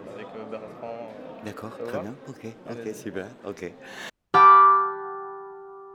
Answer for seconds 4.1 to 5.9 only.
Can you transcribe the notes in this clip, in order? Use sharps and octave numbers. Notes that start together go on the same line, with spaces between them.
G4 F#5 A5 B5 D6 F6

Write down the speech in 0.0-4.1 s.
avec euh, Bertrand. euh, D'accord, très bien. Ok, ok, super. Ok.